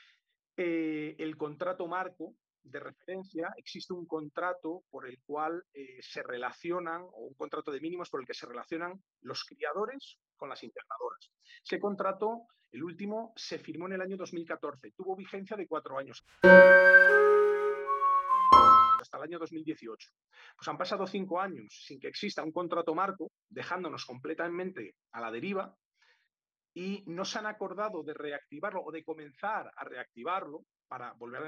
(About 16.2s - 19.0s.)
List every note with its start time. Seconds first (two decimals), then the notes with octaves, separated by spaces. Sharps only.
16.44 F#3 G6
17.08 G#4
17.87 C#6
18.29 C6
18.52 C6 E6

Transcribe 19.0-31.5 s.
hasta el año 2018. Pues han pasado cinco años sin que exista un contrato marco, dejándonos completamente a la deriva, y no se han acordado de reactivarlo o de comenzar a reactivarlo para volver a